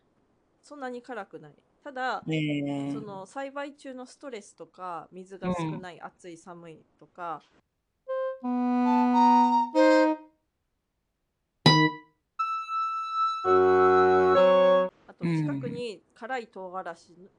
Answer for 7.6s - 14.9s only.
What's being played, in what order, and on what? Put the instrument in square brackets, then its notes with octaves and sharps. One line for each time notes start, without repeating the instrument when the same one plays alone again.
[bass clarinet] C5
B3
[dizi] A5
A#5
[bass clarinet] D#4 [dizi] C5
[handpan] D#3 [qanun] B5
[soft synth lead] E6
[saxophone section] F#2 F#4
F#3 C4 C#5